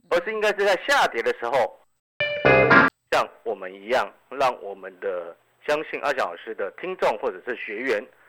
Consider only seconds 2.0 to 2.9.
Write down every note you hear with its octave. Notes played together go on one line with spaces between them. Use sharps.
D5
C2 D4 G#4
F3 G3 A#3 C4 C#4 E4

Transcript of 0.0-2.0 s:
而是应该是在下跌的时候，